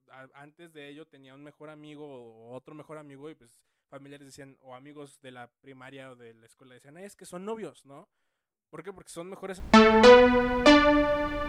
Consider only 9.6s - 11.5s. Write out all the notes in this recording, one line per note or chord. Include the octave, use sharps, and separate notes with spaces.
A3 A4
B3 B4
D4 D5